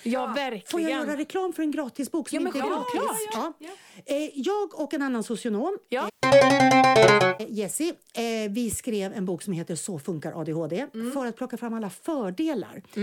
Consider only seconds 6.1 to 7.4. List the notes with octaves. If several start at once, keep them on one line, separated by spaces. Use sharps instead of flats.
C4
C#4
C4
C#4
C4
C4
C4
A3
F#3
G#3
F#3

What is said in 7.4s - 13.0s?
eh, Jessie, eh, vi skrev en bok som heter Så funkar ADHD Mm. för att plocka fram alla fördelar.